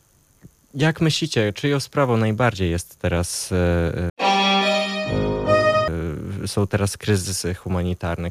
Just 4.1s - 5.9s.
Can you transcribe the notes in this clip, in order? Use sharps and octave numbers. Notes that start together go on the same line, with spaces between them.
G3
D#5
G#1
D#5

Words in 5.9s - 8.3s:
e, są teraz kryzysy humanitarne?